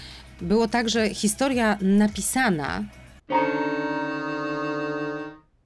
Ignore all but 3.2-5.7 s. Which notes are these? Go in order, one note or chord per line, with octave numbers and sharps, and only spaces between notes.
D3 D#3 C#4 D4 A4 C5 A#5